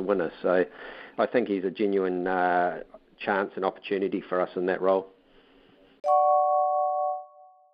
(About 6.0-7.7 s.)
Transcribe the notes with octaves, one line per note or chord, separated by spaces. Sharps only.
D5 F#5 C#6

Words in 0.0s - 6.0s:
a winner. So I think he's a genuine uh, chance and opportunity for us in that role.